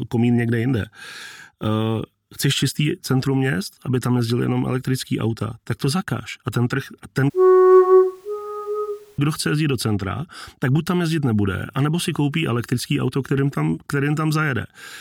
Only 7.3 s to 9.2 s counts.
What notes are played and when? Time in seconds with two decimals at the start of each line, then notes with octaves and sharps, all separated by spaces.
7.36 F#4
8.25 G#4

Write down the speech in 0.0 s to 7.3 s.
komín někde jinde. Uh, chceš čistý centrum měst, aby tam jezdili jenom elektrický auta, tak to zakáž. A ten, trh, ten,